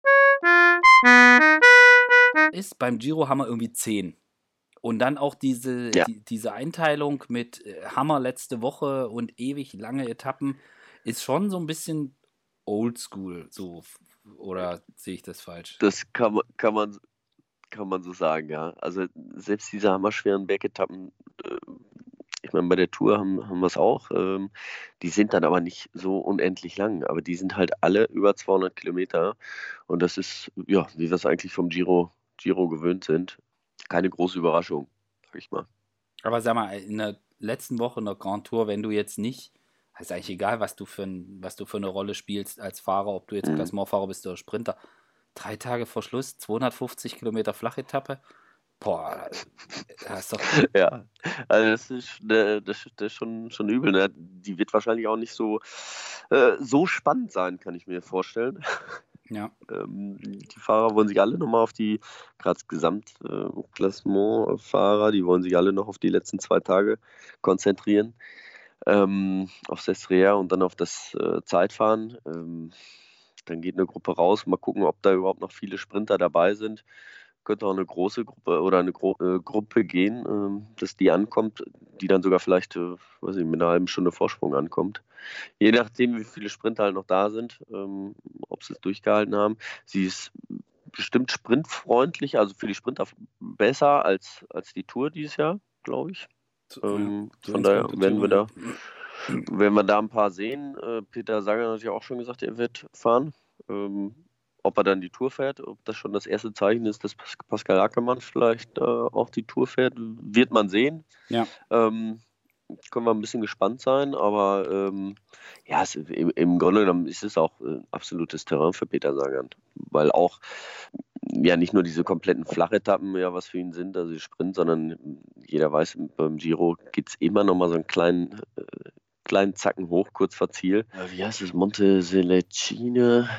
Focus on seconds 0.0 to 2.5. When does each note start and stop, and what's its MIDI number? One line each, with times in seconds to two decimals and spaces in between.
0.06 0.33 73
0.44 0.75 65
0.84 0.98 84
1.05 1.35 59
1.40 1.54 63
1.62 2.04 71
2.11 2.27 71
2.36 2.46 63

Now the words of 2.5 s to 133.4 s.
ist. Beim Giro haben wir irgendwie 10. Und dann auch diese, ja. die, diese Einteilung mit äh, Hammer letzte Woche und ewig lange Etappen ist schon so ein bisschen oldschool, so oder sehe ich das falsch? Das kann man, kann man, kann man so sagen, ja. Also selbst diese hammerschweren Bergetappen, äh, ich meine, bei der Tour haben, haben wir es auch, ähm, die sind dann aber nicht so unendlich lang, aber die sind halt alle über 200 Kilometer und das ist, ja, wie wir es eigentlich vom Giro, Giro gewöhnt sind keine große Überraschung, sag ich mal. Aber sag mal, in der letzten Woche in der Grand Tour, wenn du jetzt nicht, ist eigentlich egal, was du für, ein, was du für eine Rolle spielst als Fahrer, ob du jetzt mhm. Klassementfahrer bist oder Sprinter, drei Tage vor Schluss, 250 Kilometer Flachetappe, Boah, das ist doch. ja, also das ist, das, das ist schon, schon übel. Ne? Die wird wahrscheinlich auch nicht so, äh, so spannend sein, kann ich mir vorstellen. Ja. Ähm, die Fahrer wollen sich alle nochmal auf die, gerade Gesamtklassement-Fahrer, die wollen sich alle noch auf die letzten zwei Tage konzentrieren. Ähm, auf Sestriere und dann auf das äh, Zeitfahren. Ähm, dann geht eine Gruppe raus, mal gucken, ob da überhaupt noch viele Sprinter dabei sind könnte auch eine große Gruppe oder eine Gru äh, Gruppe gehen, äh, dass die ankommt, die dann sogar vielleicht, äh, weiß ich, mit einer halben Stunde Vorsprung ankommt. Je nachdem, wie viele Sprinter halt noch da sind, ähm, ob sie es durchgehalten haben. Sie ist bestimmt sprintfreundlich, also für die Sprinter besser als, als die Tour dieses Jahr, glaube ich. Ähm, ja, von daher werden wir da, wenn wir da ein paar sehen, äh, Peter Sager hat ja auch schon gesagt, er wird fahren. Ähm, ob er dann die Tour fährt, ob das schon das erste Zeichen ist, dass Pascal Ackermann vielleicht äh, auch die Tour fährt, wird man sehen. Ja. Ähm, können wir ein bisschen gespannt sein, aber ähm, ja, es, im, im, Grunde genommen ist es auch äh, absolutes Terrain für Peter Sagan, weil auch ja nicht nur diese kompletten Flachetappen ja was für ihn sind, also Sprint, sondern jeder weiß, beim Giro geht es immer noch mal so einen kleinen äh, kleinen Zacken hoch, kurz vor Ziel. Wie heißt es? Monte Selecine.